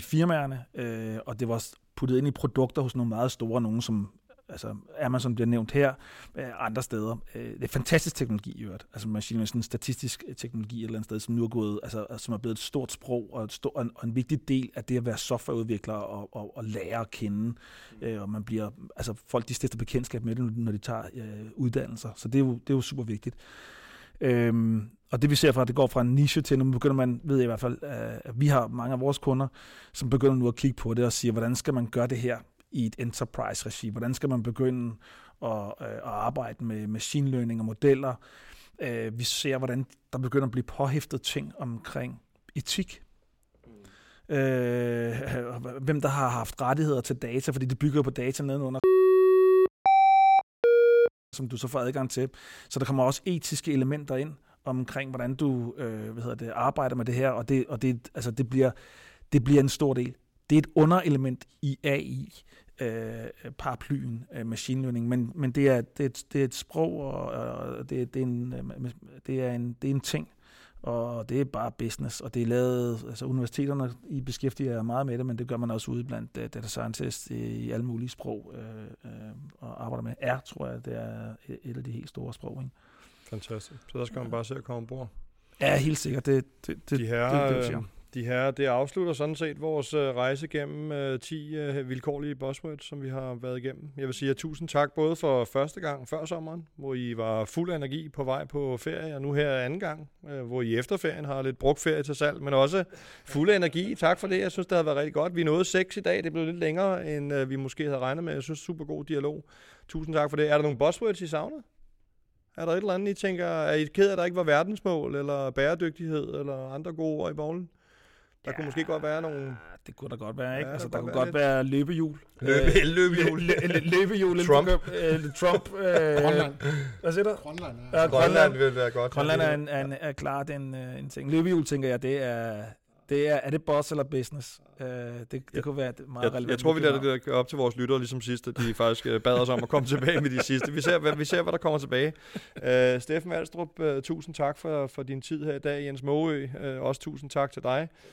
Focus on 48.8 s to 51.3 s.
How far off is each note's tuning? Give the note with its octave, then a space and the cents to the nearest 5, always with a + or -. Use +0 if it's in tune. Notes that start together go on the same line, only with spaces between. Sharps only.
F#4 +25
G5 -20
A#4 +25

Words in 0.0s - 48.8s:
firmaerne, øh, og det var puttet ind i produkter hos nogle meget store, nogen som altså Amazon bliver nævnt her, øh, andre steder. Øh, det er fantastisk teknologi i øvrigt. Altså machine learning, sådan en statistisk øh, teknologi et eller andet sted, som nu er gået, altså, som er blevet et stort sprog og, et stor, og, en, og en vigtig del af det at være softwareudvikler og, og, og lære at kende. Mm. og man bliver, altså folk de stifter bekendtskab med det, når de tager øh, uddannelser. Så det er jo, det er jo super vigtigt. Øhm, og det vi ser fra, at det går fra en niche til, nu begynder man, ved jeg i hvert fald, at vi har mange af vores kunder, som begynder nu at kigge på det og sige, hvordan skal man gøre det her i et enterprise-regi? Hvordan skal man begynde at, øh, at arbejde med machine learning og modeller? Øh, vi ser, hvordan der begynder at blive påhæftet ting omkring etik. Øh, hvem der har haft rettigheder til data, fordi det bygger på data nedenunder,